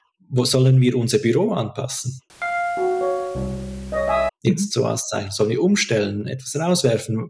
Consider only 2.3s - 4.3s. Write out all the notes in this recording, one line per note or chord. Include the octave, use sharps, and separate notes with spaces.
F5
F#4
C#5
C2
C#5 D#5
E5 G#5 D#6